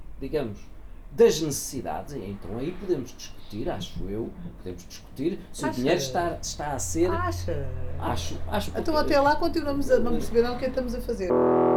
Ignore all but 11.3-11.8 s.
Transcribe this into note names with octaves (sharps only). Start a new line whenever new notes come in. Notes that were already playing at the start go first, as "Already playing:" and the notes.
Already playing: E2 B2